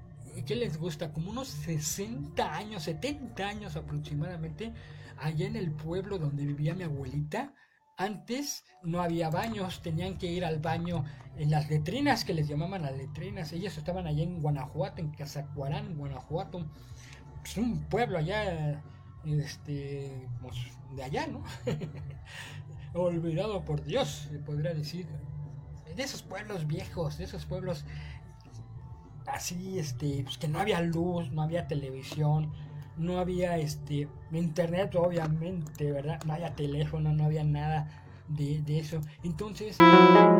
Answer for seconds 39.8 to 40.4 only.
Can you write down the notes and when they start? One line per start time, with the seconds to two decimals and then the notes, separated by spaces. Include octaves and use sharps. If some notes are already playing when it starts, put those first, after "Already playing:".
Already playing: F3 E4
39.93 F#3
40.15 G#3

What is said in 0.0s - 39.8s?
¿qué les gusta? Como unos 60 años, 70 años aproximadamente, allá en el pueblo donde vivía mi abuelita, antes no había baños, tenían que ir al baño en las letrinas, que les llamaban las letrinas. Ellos estaban allá en Guanajuato, en Cazacuarán, Guanajuato. Es un pueblo allá, este, pues, de allá, ¿no? Olvidado por Dios, se podría decir. De esos pueblos viejos, de esos pueblos así, este, pues que no había luz, no había televisión, no había este internet obviamente verdad no había teléfono no había nada de, eso entonces